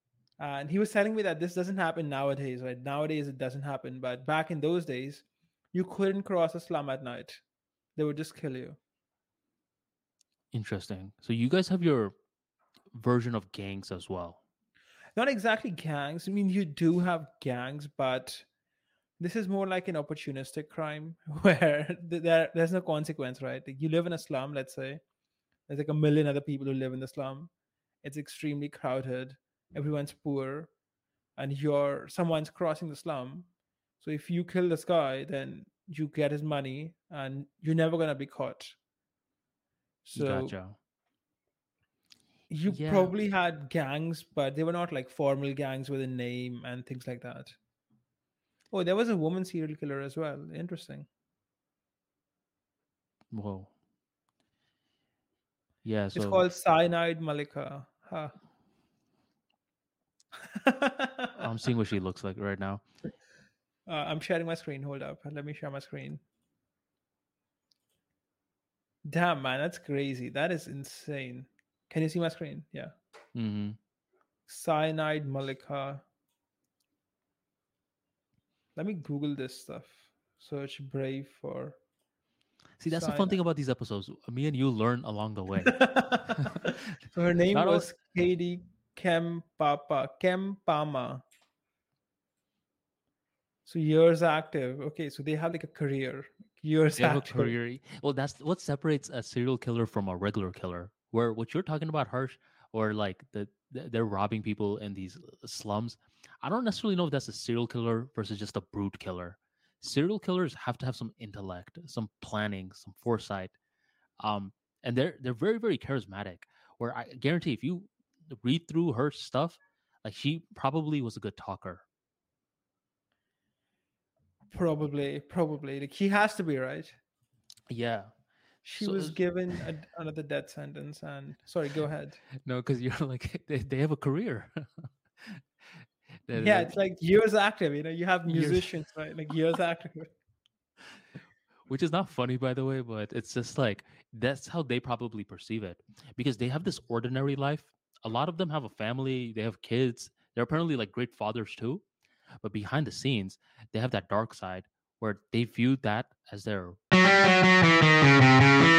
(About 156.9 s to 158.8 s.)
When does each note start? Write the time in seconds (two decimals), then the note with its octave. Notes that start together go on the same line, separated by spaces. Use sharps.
156.93 F#3
157.05 G3
157.24 F#3
157.44 F#3
157.63 E3
157.82 D#3
158.02 C#3
158.21 C3
158.41 C#3
158.60 E3